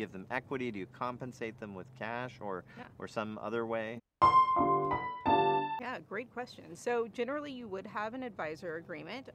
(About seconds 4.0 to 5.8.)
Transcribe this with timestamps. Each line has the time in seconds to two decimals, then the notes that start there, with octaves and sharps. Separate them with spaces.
4.22 C6
4.56 D3 G3 B3 D4 F4 C6
4.91 B5
5.26 D3 G3 B3 D4 F4 A5